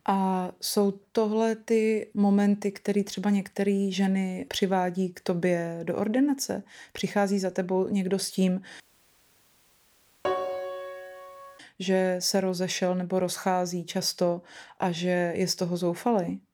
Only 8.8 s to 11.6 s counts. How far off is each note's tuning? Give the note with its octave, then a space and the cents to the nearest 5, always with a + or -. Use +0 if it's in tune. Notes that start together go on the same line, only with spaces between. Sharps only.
F#4 +0 C#5 -5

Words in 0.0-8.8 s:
A jsou tohle ty momenty, které třeba některé ženy přivádí k tobě do ordinace? Přichází za tebou někdo s tím,